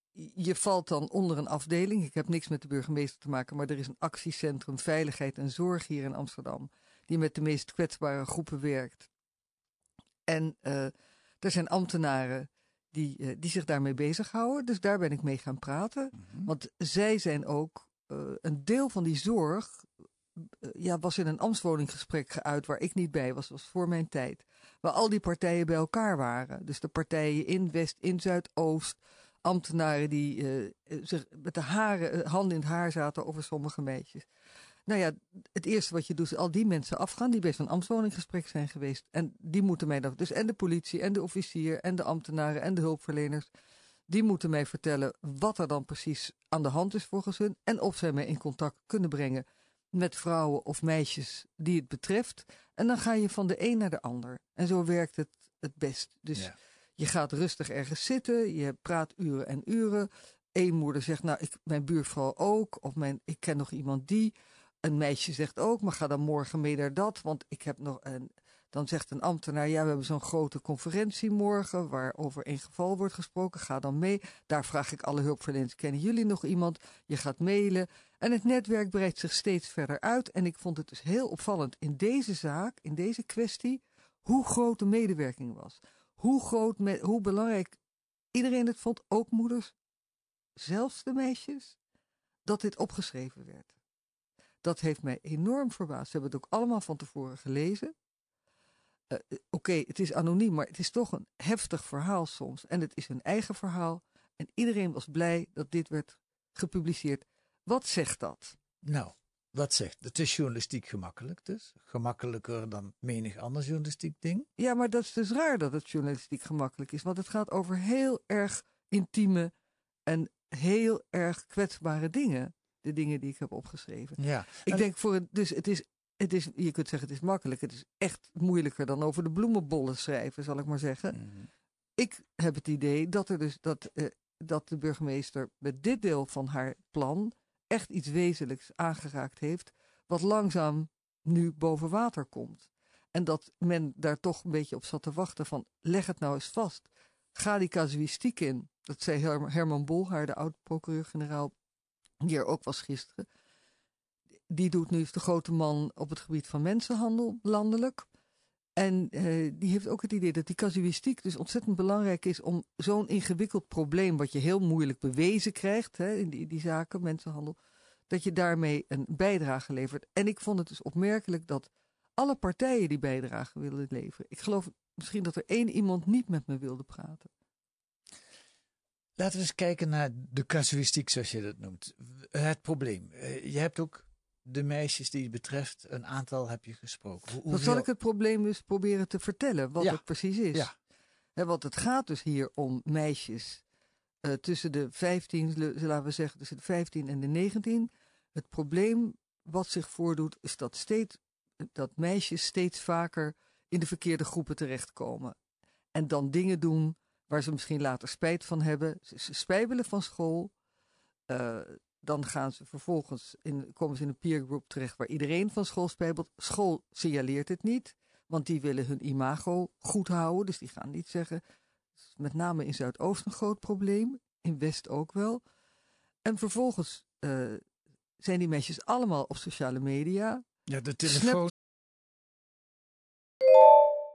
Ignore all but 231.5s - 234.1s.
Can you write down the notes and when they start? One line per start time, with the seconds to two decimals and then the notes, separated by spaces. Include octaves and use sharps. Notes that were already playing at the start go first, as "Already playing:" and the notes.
233.41 C5
233.48 D#5
233.54 A5
233.61 D5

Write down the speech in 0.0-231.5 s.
je valt dan onder een afdeling. Ik heb niks met de burgemeester te maken, maar er is een actiecentrum Veiligheid en Zorg hier in Amsterdam, die met de meest kwetsbare groepen werkt. En eh, er zijn ambtenaren die, die zich daarmee bezighouden, dus daar ben ik mee gaan praten. Want zij zijn ook een deel van die zorg. Eh, ja, was in een ambtswoninggesprek geuit waar ik niet bij was, was voor mijn tijd. Waar al die partijen bij elkaar waren. Dus de partijen in West, in Zuidoost. Ambtenaren die eh, zich met de haren, eh, handen in het haar zaten over sommige meisjes. Nou ja, het eerste wat je doet is al die mensen afgaan die bij zo'n ambtswoninggesprek zijn geweest. En die moeten mij dan, dus en de politie en de officier en de ambtenaren en de hulpverleners. Die moeten mij vertellen wat er dan precies aan de hand is volgens hun. En of zij mij in contact kunnen brengen met vrouwen of meisjes die het betreft. En dan ga je van de een naar de ander. En zo werkt het het best. Dus Ja. je gaat rustig ergens zitten, je praat uren en uren. Eén moeder zegt, nou, ik, mijn buurvrouw ook. Of mijn, ik ken nog iemand die. Een meisje zegt ook, maar ga dan morgen mee naar dat. Want ik heb nog een. Dan zegt een ambtenaar, ja, we hebben zo'n grote conferentie morgen. waar over een geval wordt gesproken. Ga dan mee. Daar vraag ik alle hulpverleners, kennen jullie nog iemand? Je gaat mailen. En het netwerk breidt zich steeds verder uit. En ik vond het dus heel opvallend in deze zaak, in deze kwestie. hoe groot de medewerking was. Hoe groot, hoe belangrijk iedereen het vond, ook moeders, zelfs de meisjes, dat dit opgeschreven werd. Dat heeft mij enorm verbaasd. Ze hebben het ook allemaal van tevoren gelezen. Eh, eh, Oké, het is anoniem, maar het is toch een heftig verhaal soms. En het is hun eigen verhaal. En iedereen was blij dat dit werd gepubliceerd. Wat zegt dat? Nou, wat zegt? Het is journalistiek gemakkelijk dus. Gemakkelijker dan menig ander journalistiek ding. Ja, maar dat is dus raar dat het journalistiek gemakkelijk is. Want het gaat over heel erg intieme en heel erg kwetsbare dingen. De dingen die ik heb opgeschreven. Ja. Ik En- denk voor het, dus het is, het is, je kunt zeggen het is makkelijk. Het is echt moeilijker dan over de bloemenbollen schrijven, zal ik maar zeggen. Mhm. Ik heb het idee dat er dus, dat eh, dat de burgemeester met dit deel van haar plan echt iets wezenlijks aangeraakt heeft, wat langzaam nu boven water komt. En dat men daar toch een beetje op zat te wachten van leg het nou eens vast. Ga die casuïstiek in. Dat zei Herman Bolhaar, de oud-procureur-generaal, die er ook was gisteren. Die doet nu de grote man op het gebied van mensenhandel landelijk. En uh, die heeft ook het idee dat die casuïstiek dus ontzettend belangrijk is om zo'n ingewikkeld probleem, wat je heel moeilijk bewezen krijgt hè, in die, die zaken, mensenhandel, dat je daarmee een bijdrage levert. En ik vond het dus opmerkelijk dat alle partijen die bijdrage wilden leveren. Ik geloof misschien dat er één iemand niet met me wilde praten. Laten we eens kijken naar de casuïstiek, zoals je dat noemt. Het probleem. Eh, je hebt ook de meisjes die het betreft, een aantal heb je gesproken. Hoe, Dan zal ik het probleem dus proberen te vertellen, wat het precies is. Ja. want het gaat dus hier om meisjes uh, tussen de 15, laten we zeggen tussen de 15 en de 19. Het probleem wat zich voordoet, is dat, steeds, dat meisjes steeds vaker in de verkeerde groepen terechtkomen. En dan dingen doen waar ze misschien later spijt van hebben. Ze, spijbelen van school. Uh, dan gaan ze vervolgens in, komen ze in een peergroup terecht waar iedereen van school spijbelt. School signaleert het niet, want die willen hun imago goed houden. Dus die gaan niet zeggen. Met name in Zuidoost een groot probleem, in West ook wel. En vervolgens uh, zijn die meisjes allemaal op sociale media. Ja, de telefoon...